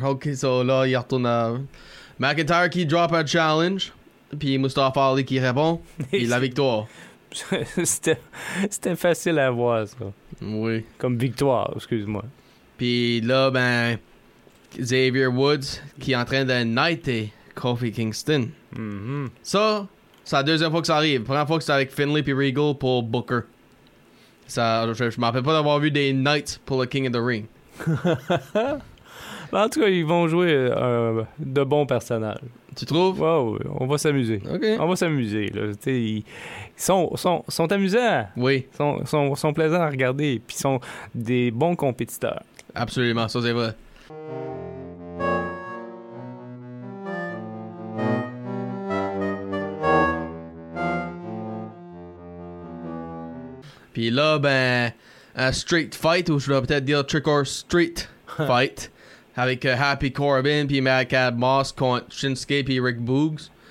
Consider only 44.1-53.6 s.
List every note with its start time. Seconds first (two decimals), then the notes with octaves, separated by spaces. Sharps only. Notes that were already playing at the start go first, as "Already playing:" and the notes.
Already playing: D#3
44.27 C3
44.50 F2
44.73 F2
44.97 F2
45.19 A#2 C#5
45.43 F#3
45.66 A#2
45.89 F#3
46.12 B2
46.36 B2
46.59 B2
46.81 G3
47.05 F3 D5
47.29 A2
47.51 F3
47.75 A2
47.97 B2 D#5
48.21 B2
48.44 G3
48.67 G3
48.90 G2 E5
49.13 G2
49.21 D#5
49.37 G2
49.52 D5
49.59 D#3
49.83 E2 C#5
50.07 E2
50.29 E2
50.52 E2
50.75 F3 F5
50.99 F3
51.22 A2
51.45 F3
51.68 F3
51.92 F2
52.14 F2
52.38 F3
52.61 E2
52.83 E3
53.08 E2
53.31 C3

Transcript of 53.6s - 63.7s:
Puis là, ben, un street fight, ou je dois peut-être dire trick or street fight, avec euh, Happy Corbin puis Madcap Moss contre Shinsuke puis Rick Boogs.